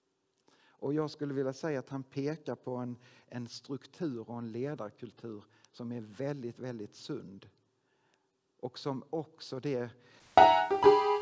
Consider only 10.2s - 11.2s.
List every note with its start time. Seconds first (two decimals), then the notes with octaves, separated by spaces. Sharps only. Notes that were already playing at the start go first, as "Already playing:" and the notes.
10.37 E5 F#5 G#5 A#5
10.71 G4
10.83 G4 G#4 B5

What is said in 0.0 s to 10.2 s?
Och jag skulle vilja säga att han pekar på en, en struktur och en ledarkultur som är väldigt, väldigt sund. Och som också det